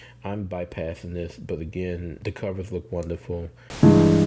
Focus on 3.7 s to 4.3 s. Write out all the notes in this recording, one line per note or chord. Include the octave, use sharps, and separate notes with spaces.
G2 E3 G#3